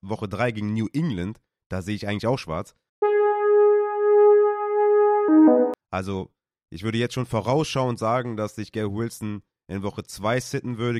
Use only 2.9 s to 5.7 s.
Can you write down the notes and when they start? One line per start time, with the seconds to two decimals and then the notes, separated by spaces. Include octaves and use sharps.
3.02 G#4
5.28 D#4
5.47 B3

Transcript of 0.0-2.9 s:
Woche 3 gegen New England, da sehe ich eigentlich auch schwarz.